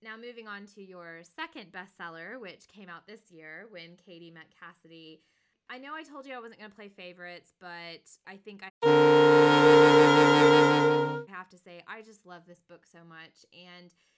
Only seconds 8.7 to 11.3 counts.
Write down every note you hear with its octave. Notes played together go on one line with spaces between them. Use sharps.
D3 C4 A#4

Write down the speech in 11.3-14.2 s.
have to say I just love this book so much. And